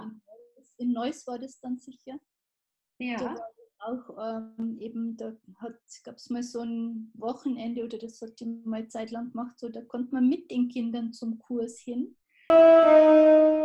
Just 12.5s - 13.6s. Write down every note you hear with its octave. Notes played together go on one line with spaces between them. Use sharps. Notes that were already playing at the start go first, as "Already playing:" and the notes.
Already playing: E4
D#4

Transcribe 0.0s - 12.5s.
in, Neuss, in Neuss war das dann sicher. Ja. Da war auch ähm, eben, da gab es mal so ein Wochenende oder das hat ich mal Zeit lang gemacht, so da konnte man mit den Kindern zum Kurs hin.